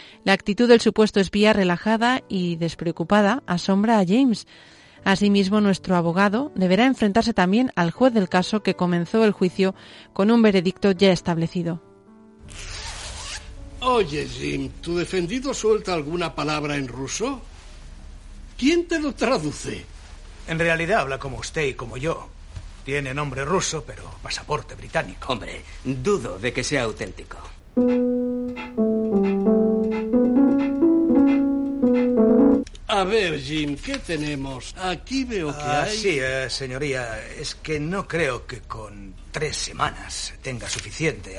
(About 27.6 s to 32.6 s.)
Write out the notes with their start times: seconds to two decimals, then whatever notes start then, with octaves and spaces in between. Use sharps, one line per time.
27.77 B3
28.77 A3
29.12 G3
29.46 A3
30.13 B3
30.24 B3
30.36 C#4
30.47 C#4
30.81 E4
31.09 B3
31.15 C#4
31.82 B3
32.17 A3
32.28 B3
32.38 C#4